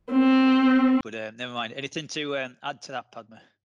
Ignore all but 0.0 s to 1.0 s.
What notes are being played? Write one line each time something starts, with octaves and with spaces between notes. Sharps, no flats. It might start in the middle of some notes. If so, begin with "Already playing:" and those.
C4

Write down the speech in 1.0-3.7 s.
But uh, never mind. Anything to um, add to that, Padma?